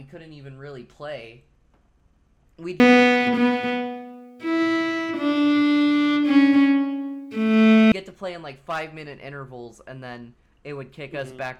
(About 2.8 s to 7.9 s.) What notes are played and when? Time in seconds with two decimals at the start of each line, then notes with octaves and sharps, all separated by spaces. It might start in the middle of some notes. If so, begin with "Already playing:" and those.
Already playing: B3
3.36 B3
4.44 E4
5.18 D4
6.27 C#4
7.36 A3